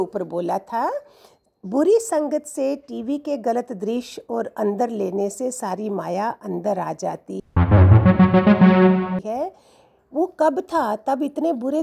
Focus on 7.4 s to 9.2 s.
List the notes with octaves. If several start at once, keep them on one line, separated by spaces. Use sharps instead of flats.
F2
G#2
F#2
A2
F#3
F#3
F#3
G#3
F#3